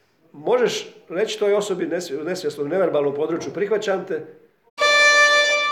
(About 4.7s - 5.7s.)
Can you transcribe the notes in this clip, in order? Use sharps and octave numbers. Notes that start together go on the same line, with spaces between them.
D5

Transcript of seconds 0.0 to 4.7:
možeš reći toj osobi u nesvjesnom, neverbalnom području, prihvaćam te,